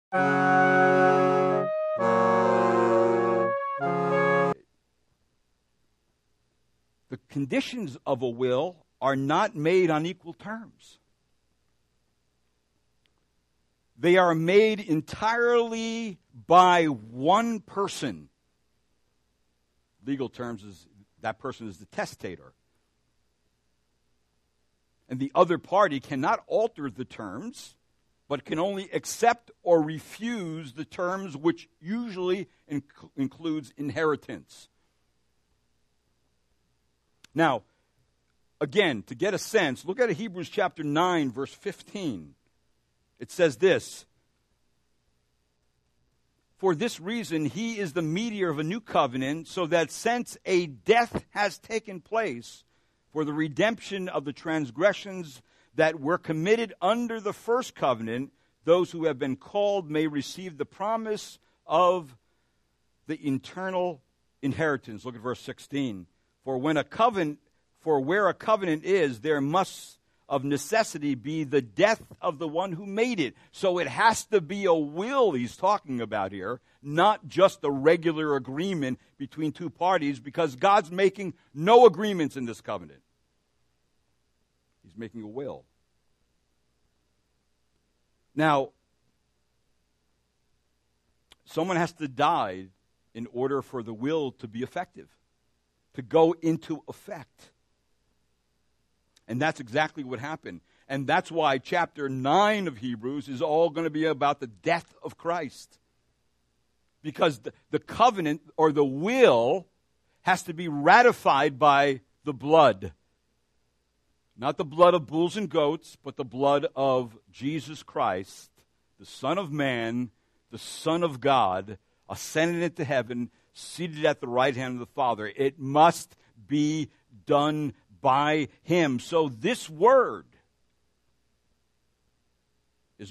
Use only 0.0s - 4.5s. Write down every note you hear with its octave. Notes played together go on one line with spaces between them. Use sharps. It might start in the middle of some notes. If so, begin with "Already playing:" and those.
C#3 F#3 F#5
D#5
A#2 F#3 C#5
C5
C#5
C#3 F3 F5
C#5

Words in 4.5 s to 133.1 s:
it. The conditions of a will are not made on equal terms. They are made entirely by one person. Legal terms is that person is the testator. And the other party cannot alter the terms, but can only accept or refuse the terms which usually inc- includes inheritance. Now, again, to get a sense, look at Hebrews chapter 9, verse 15. It says this For this reason, he is the mediator of a new covenant, so that since a death has taken place for the redemption of the transgressions that were committed under the first covenant, those who have been called may receive the promise of the internal inheritance. Look at verse 16. For when a covenant, for where a covenant is, there must of necessity be the death of the one who made it. So it has to be a will he's talking about here, not just a regular agreement between two parties, because God's making no agreements in this covenant. He's making a will. Now, someone has to die in order for the will to be effective, to go into effect. And that's exactly what happened. And that's why chapter 9 of Hebrews is all going to be about the death of Christ. Because the, the covenant or the will has to be ratified by the blood. Not the blood of bulls and goats, but the blood of Jesus Christ, the Son of Man, the Son of God, ascended into heaven, seated at the right hand of the Father. It must be done by him. So this word is